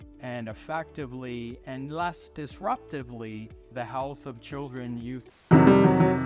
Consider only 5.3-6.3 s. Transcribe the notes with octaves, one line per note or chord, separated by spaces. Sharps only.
F2 C3 D#3 F#3
G3
F#3
F#3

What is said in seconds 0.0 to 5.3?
and effectively and less disruptively the health of children, youth,